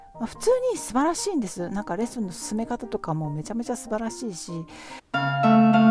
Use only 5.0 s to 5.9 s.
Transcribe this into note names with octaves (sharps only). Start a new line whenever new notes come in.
C#3 F5
A3 E5
A3 F5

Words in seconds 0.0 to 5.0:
あ、普通に素晴らしいんです。なんかレッスンの進め方とかもめちゃめちゃ素晴らしいし